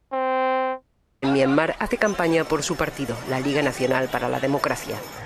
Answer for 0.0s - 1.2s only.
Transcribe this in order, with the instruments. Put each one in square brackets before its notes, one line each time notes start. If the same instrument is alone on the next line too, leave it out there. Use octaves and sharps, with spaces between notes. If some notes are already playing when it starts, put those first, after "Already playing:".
[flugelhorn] C4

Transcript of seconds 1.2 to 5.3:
en Myanmar hace campaña por su partido, la Liga Nacional para la Democracia.